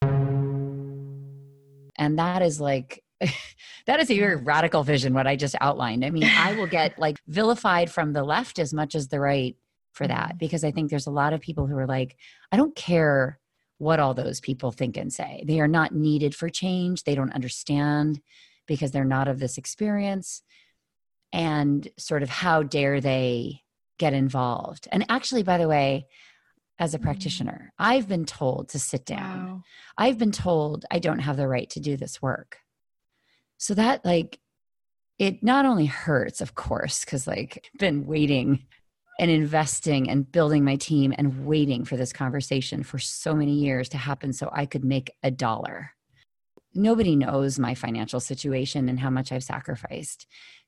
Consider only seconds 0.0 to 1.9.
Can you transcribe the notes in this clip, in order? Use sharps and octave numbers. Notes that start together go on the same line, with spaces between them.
C#3